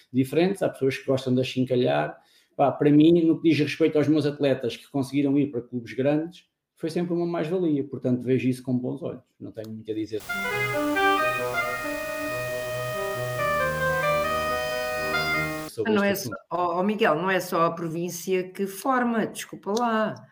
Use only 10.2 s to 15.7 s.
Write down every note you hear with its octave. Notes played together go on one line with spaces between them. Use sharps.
G3 F5
B4
B2 G#4
D4
D4 G4
B2 D#5
B2
F5
B2 D#5
D4
D4
B2
B2
B2
G3
B2
D#2 D5
D#3 C5
B3 C5
D#2 D5
B3 D#5
B3
B3
D#2
D#3 F5
D#3 D#5